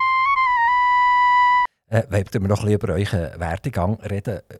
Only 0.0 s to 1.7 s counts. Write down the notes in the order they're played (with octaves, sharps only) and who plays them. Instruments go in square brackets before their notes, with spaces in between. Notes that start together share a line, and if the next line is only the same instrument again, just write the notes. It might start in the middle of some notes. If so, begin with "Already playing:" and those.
Already playing: [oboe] C6
C#6
C6
B5
A#5
B5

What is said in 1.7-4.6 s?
äh, wollen wir noch ein bisschen über euren Werdegang reden,